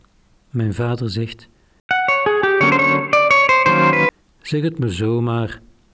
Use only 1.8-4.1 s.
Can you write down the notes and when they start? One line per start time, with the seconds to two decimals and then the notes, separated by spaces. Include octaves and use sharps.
1.91 F#5
2.08 C#5
2.26 G#4
2.43 G4
2.61 D3 F#3 A#3 C#4 C#5
2.72 C5
2.79 C#5
3.13 D5
3.31 C#5
3.49 C5
3.66 D#3 F#3 A#3 C#4 C5
3.93 B4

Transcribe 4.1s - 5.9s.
Zeg het me zomaar.